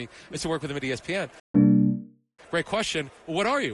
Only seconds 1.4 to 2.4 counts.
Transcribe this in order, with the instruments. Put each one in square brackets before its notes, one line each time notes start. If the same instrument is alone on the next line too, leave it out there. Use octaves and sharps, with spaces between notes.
[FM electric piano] C3 G3 A#3 D4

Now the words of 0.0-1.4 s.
I used to work with him at ESPN.